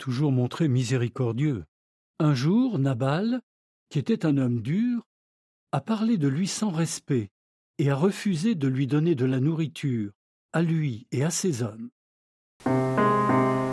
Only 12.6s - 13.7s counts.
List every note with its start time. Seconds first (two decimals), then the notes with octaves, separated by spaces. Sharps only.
12.66 C3
12.97 G#3
13.29 C3